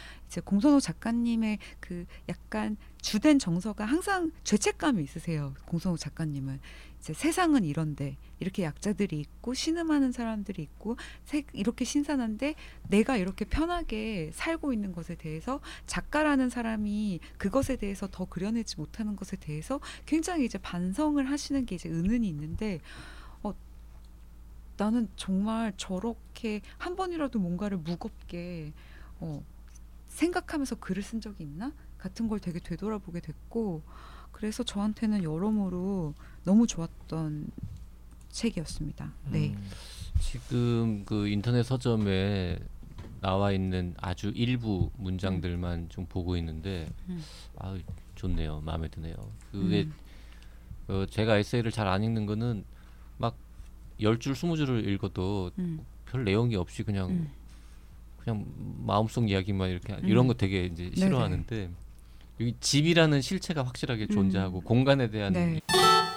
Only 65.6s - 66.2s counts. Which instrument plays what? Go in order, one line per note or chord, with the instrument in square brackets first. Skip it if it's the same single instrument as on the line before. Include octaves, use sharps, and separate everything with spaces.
[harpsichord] A5
F#4
G4
A4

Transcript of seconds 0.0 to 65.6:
이제 공선호 작가님의 그 약간 주된 정서가 항상 죄책감이 있으세요. 공선호 작가님은 이제 세상은 이런데 이렇게 약자들이 있고 신음하는 사람들이 있고 세- 이렇게 신선한데 내가 이렇게 편하게 살고 있는 것에 대해서 작가라는 사람이 그것에 대해서 더 그려내지 못하는 것에 대해서 굉장히 이제 반성을 하시는 게 이제 은은히 있는데 어 나는 정말 저렇게 한 번이라도 뭔가를 무겁게 어 생각하면서 글을 쓴 적이 있나 같은 걸 되게 되돌아보게 됐고 그래서 저한테는 여러모로 너무 좋았던 책이었습니다. 네. 음. 지금 그 인터넷 서점에 나와 있는 아주 일부 문장들만 좀 보고 있는데 음. 아 좋네요 마음에 드네요 그게 음. 어, 제가 에세이를 잘 안 읽는 거는 막 열줄 스무 줄을 읽어도 음. 별 내용이 없이 그냥 음. 그냥 마음속 이야기만 이렇게 음. 이런 거 되게 이제 네네. 싫어하는데 여기 집이라는 실체가 확실하게 존재하고 공간에 대한 네.